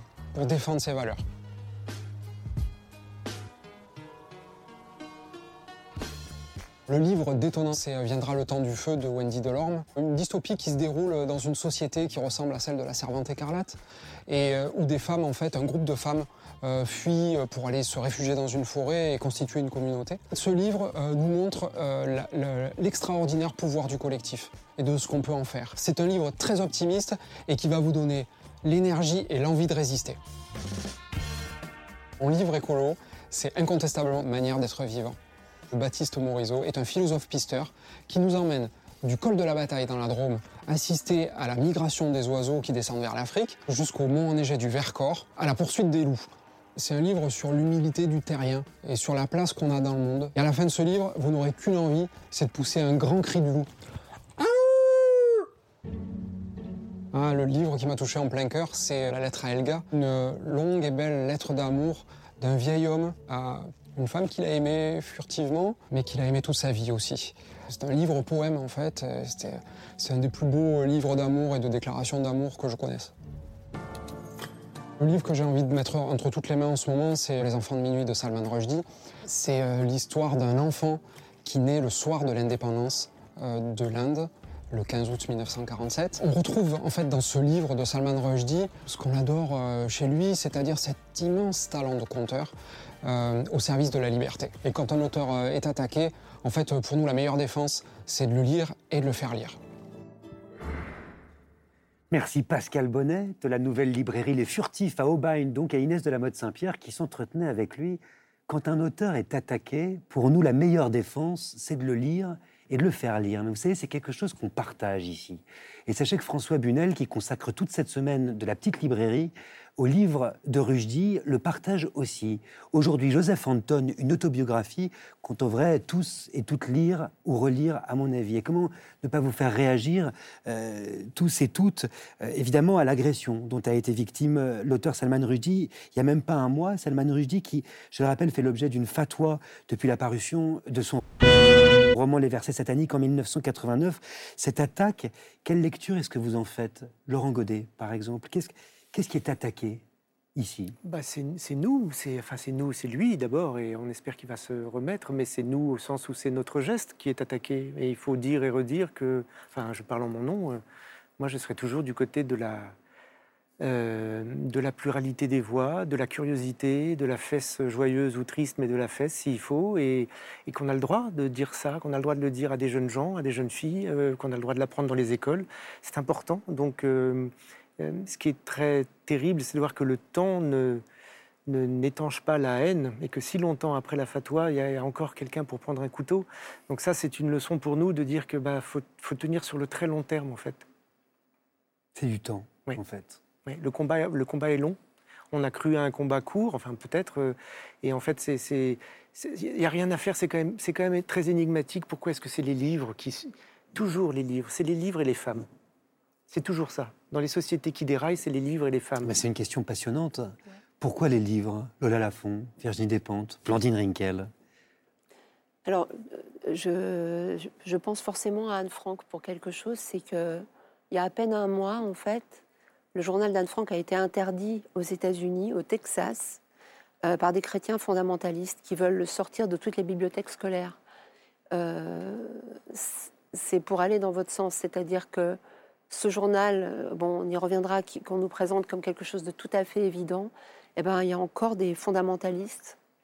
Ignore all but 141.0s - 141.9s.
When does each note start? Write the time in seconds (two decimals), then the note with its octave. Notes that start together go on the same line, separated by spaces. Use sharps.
141.22 D#2 B2 B4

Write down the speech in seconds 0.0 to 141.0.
pour défendre ces valeurs. Le livre détonnant, c'est euh, Viendra le temps du feu de Wendy Delorme, une dystopie qui se déroule dans une société qui ressemble à celle de la Servante écarlate et euh, où des femmes, en fait, un groupe de femmes euh, fuient euh, pour aller se réfugier dans une forêt et constituer une communauté. Ce livre euh, nous montre l'extraordinaire pouvoir du collectif et de ce qu'on peut en faire. C'est un livre très optimiste et qui va vous donner l'énergie et l'envie de résister. Mon livre écolo, c'est incontestablement une manière d'être vivant. Baptiste Morisot est un philosophe pisteur qui nous emmène du col de la bataille dans la Drôme, assister à la migration des oiseaux qui descendent vers l'Afrique, jusqu'au mont enneigé du Vercors, à la poursuite des loups. C'est un livre sur l'humilité du terrien et sur la place qu'on a dans le monde. Et à la fin de ce livre, vous n'aurez qu'une envie, c'est de pousser un grand cri de loup. Ah, le livre qui m'a touché en plein cœur, c'est La lettre à Elga, une longue et belle lettre d'amour d'un vieil homme à une femme qu'il a aimée furtivement, mais qu'il a aimé toute sa vie aussi. C'est un livre poème en fait, c'est un des plus beaux livres d'amour et de déclarations d'amour que je connaisse. Le livre que j'ai envie de mettre entre toutes les mains en ce moment, c'est Les enfants de minuit de Salman Rushdie. C'est euh, l'histoire d'un enfant qui naît le soir de l'indépendance euh, de l'Inde, le 15 août 1947. On retrouve en fait dans ce livre de Salman Rushdie ce qu'on adore euh, chez lui, c'est-à-dire cet immense talent de conteur au service de la liberté. Et quand un auteur est attaqué, en fait, pour nous, la meilleure défense, c'est de le lire et de le faire lire. Merci Pascal Bonnet de la nouvelle librairie Les Furtifs à Aubagne, donc à Inès de la Mode Saint-Pierre, qui s'entretenait avec lui. Quand un auteur est attaqué, pour nous, la meilleure défense, c'est de le lire et de le faire lire. Vous savez, c'est quelque chose qu'on partage ici. Et sachez que François Bunel, qui consacre toute cette semaine de la petite librairie au livre de Rushdie, le partage aussi. Aujourd'hui, Joseph Anton, une autobiographie qu'on devrait tous et toutes lire ou relire, à mon avis. Et comment ne pas vous faire réagir, euh, tous et toutes, euh, évidemment, à l'agression dont a été victime euh, l'auteur Salman Rushdie il n'y a même pas un mois. Salman Rushdie, qui, je le rappelle, fait l'objet d'une fatwa depuis la parution de son